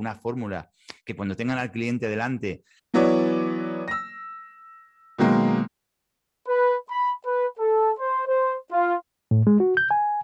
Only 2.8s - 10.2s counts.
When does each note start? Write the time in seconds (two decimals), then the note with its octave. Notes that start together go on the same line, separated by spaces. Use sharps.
2.94 E3 F#3 B3 E4 C#5 D5
3.88 E6 A#6
5.18 B2 D#3 F#3 G#3 A#3
6.47 B4
6.89 B5
7.25 B4
7.59 A4
7.98 C5
8.27 C5
8.72 F4
9.31 A2
9.47 G#3
9.60 F#4
9.77 G6
9.91 G#5